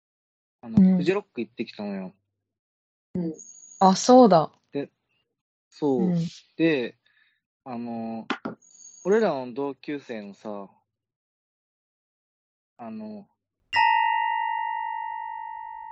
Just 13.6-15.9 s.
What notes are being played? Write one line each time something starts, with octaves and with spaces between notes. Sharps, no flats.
A5 A#5 A#6 B6 F7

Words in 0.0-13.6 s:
あうんの、フジロック行ってきたのよ。うん。あ、そうだ。そう。うん。で、あの、俺らの同級生のさ、あの、